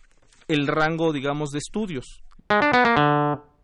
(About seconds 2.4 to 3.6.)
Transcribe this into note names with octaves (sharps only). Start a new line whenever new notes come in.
G#3
D4
B3
A#3
D3